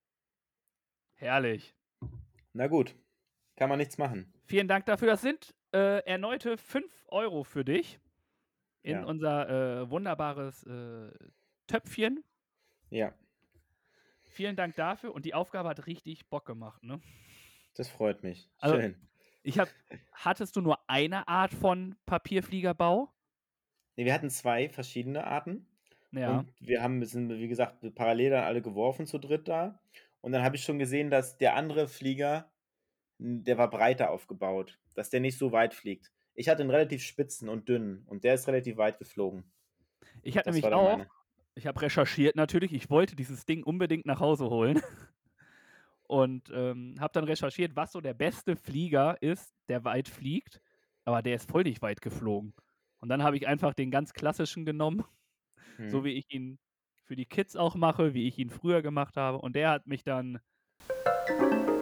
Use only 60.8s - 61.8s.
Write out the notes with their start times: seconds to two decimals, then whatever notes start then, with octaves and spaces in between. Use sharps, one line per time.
60.90 C5
61.06 B4 C5 D5 F5 E6 F6
61.27 D#4 C5 A6 B6
61.39 C#4 D#4 F#4 G4 C5 C#5
61.52 A3 A5 G6
61.68 D#4 G#4 A#4